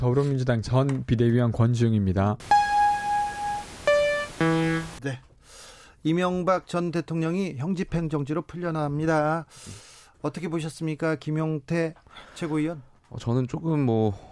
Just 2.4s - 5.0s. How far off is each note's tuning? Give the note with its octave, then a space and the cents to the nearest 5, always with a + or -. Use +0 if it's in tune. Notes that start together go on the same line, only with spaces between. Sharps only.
G#5 -15
D5 -10
E3 -20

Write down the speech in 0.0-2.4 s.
더불어민주당 전 비대위원 권지웅입니다.